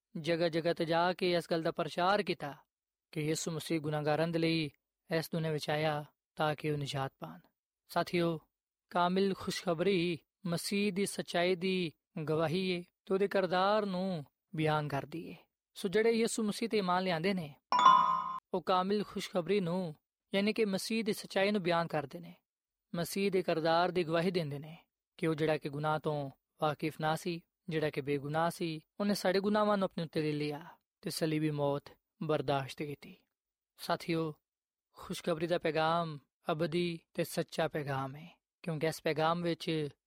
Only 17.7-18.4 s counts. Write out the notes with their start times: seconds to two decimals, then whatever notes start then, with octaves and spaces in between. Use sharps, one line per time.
17.72 B5
17.79 D#6
17.85 C6